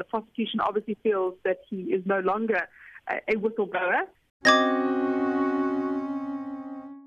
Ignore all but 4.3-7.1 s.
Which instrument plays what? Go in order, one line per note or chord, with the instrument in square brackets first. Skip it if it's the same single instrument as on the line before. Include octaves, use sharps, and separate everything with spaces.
[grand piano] C4 D#5 [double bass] C#4 [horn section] F#4 [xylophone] D6 G#6 A#6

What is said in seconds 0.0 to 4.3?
the prosecution obviously feels that he is no longer a, a whistleblower.